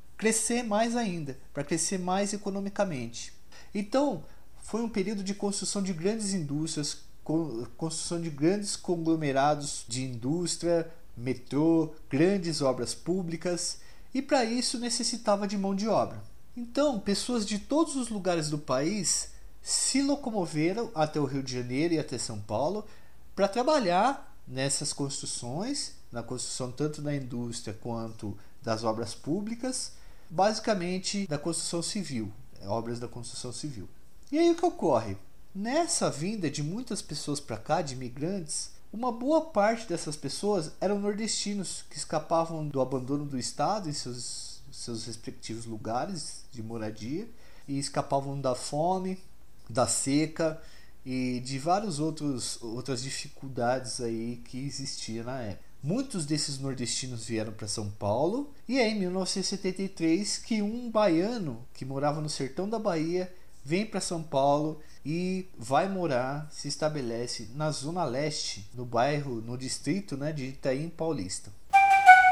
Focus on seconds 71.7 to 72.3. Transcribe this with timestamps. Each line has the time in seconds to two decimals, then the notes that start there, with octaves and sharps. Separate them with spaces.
71.73 G5
71.90 G5
72.06 F#5